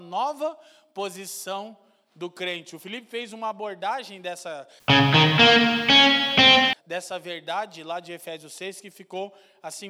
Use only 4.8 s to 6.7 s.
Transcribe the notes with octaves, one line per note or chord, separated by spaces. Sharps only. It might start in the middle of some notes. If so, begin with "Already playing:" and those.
C#3
D#3
A#3
C#4
C4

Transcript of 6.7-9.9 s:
dessa verdade lá de Efésios 6 que ficou assim